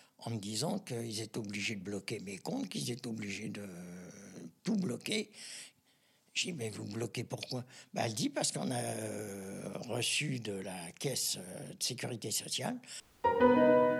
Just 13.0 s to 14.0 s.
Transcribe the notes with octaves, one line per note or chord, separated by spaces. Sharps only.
A#4 A#5
B3 B4
D#4